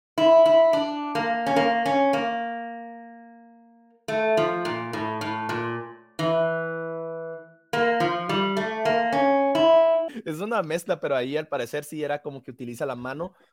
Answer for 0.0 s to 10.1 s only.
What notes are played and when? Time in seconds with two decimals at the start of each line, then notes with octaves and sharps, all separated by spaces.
0.18 E4
0.46 E4
0.73 D4
1.15 A#3
1.46 C#4
1.56 A#3
1.86 C#4
2.13 A#3
4.08 A3
4.37 F3
4.65 A#2
4.93 A2
5.21 A2
5.49 A#2
6.19 E3
7.73 A#3
8.00 F3
8.29 G3
8.57 A3
8.85 A#3
9.12 C#4
9.55 E4